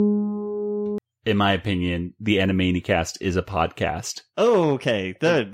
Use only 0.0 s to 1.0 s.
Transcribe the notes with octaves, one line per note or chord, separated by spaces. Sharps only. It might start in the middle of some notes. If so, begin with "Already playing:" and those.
Already playing: G#3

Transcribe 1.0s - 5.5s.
in my opinion, the Animanicast is a podcast. oh, okay, good.